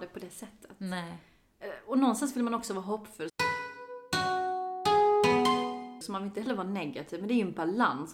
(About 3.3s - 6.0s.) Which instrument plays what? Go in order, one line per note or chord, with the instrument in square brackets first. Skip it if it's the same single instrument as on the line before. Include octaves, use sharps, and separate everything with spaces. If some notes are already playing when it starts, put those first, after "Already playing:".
[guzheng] B4
F#4
G#4
B3
C6